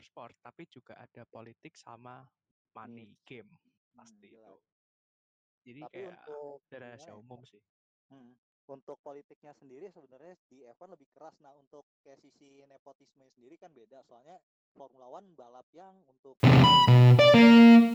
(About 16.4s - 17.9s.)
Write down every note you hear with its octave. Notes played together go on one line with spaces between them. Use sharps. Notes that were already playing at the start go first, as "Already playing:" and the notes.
E2 C3
B5
B2
D5
A#3